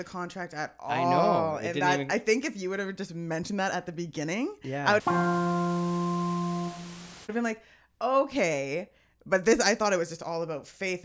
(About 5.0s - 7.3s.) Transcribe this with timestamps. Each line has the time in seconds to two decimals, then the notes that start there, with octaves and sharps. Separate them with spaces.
5.07 F3 F4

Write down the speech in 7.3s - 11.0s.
have been like, okay. But this, I thought it was just all about faith,